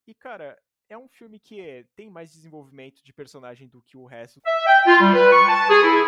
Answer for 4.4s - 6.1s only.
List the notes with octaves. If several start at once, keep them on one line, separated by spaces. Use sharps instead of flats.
E5
G5
F4
G3
B4
C#6
A5
G#4
E4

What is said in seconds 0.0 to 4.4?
E cara, é um filme que tem mais desenvolvimento de personagem do que o resto